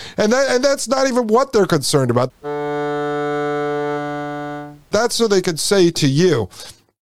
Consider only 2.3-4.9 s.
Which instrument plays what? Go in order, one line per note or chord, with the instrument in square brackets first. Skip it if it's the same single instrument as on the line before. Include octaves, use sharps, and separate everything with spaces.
[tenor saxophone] D3 [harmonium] A4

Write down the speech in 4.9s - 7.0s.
That's so they can say to you,